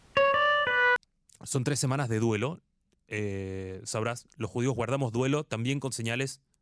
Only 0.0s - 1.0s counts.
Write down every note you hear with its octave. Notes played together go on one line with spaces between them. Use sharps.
C#5
D5
B4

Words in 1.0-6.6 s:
Son tres semanas de duelo. Eh, sabrás, los judíos guardamos duelo también con señales